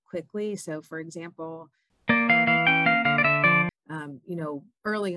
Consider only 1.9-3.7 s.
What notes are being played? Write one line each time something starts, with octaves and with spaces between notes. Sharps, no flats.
A#3 D5
E3 F5
E3 F5
C#4 G5
A#3 F5
D3 F5
D5
D3 E5
F3 D5